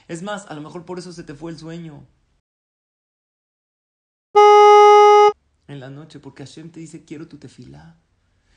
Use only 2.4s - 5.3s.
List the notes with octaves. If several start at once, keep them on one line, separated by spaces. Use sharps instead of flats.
G#4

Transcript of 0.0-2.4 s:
Es más, a lo mejor por eso se te fue el sueño